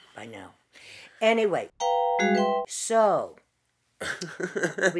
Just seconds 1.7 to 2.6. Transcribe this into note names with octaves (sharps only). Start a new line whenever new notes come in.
B4 F5 G5 A#5
G3 G#3 F#4 G#4 F5
B4 E5 G5 C6